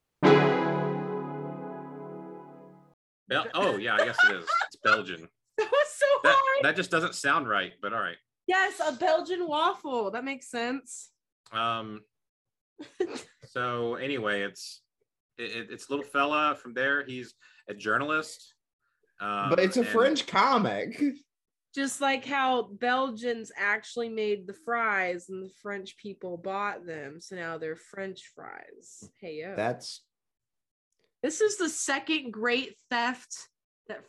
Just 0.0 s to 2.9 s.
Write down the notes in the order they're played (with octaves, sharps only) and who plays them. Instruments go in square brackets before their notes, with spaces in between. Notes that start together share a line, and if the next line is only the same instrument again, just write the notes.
[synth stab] D3 F#3 C4 E4 G#4 B4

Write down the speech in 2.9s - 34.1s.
Bel- oh yeah, I guess it is. It's Belgian. that was so That hard. that just doesn't sound right, but all right. yes, a Belgian waffle. That makes sense. Um. So anyway, it's It, it- it's little fella from there. He's a journalist. Um, but it's a and- French comic. Just like how Belgians actually made the fries and the French people bought them. So now they're French fries. Hey, yo. That's this is the second great theft that